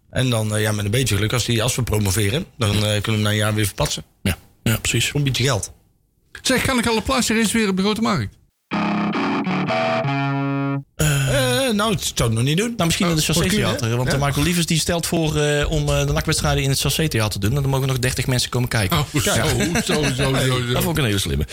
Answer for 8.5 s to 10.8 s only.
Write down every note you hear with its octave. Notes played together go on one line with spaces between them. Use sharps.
F3 G#3 D#4
F#3 G#3 A#3 C#4 D#4 F#4
D3 F#3
B2 A#3 A#4 E5 F#5
C#3 C#4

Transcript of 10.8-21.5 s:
Eh, nou, het zou het nog niet doen. Nou, misschien in het Oh, Chassé voor Theater. Kuhn, Want hè? eh, Michael Lievers die stelt voor eh, om de nakwedstrijden in het Chassé Theater te doen. En dan mogen nog 30 mensen komen kijken. Oh, zo, zo, zo, zo, zo. Dat vond ik een hele slimme.